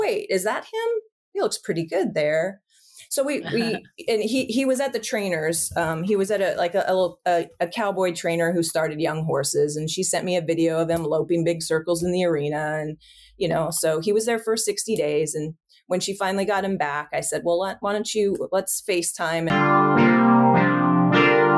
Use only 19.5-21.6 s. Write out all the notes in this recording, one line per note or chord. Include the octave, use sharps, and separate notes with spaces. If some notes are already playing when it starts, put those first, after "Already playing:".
Already playing: D3 G3 D4 F4
C3 G3 A#3
C3 F3 D4
D3 G3 D4 F4 A#4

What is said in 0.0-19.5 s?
wait, is that him? He looks pretty good there. So we, we and he he was at the trainers. Um, he was at a like a, a, a cowboy trainer who started young horses, and she sent me a video of him loping big circles in the arena, and you know, so he was there for sixty days. And when she finally got him back, I said, "Well, let, why don't you let's FaceTime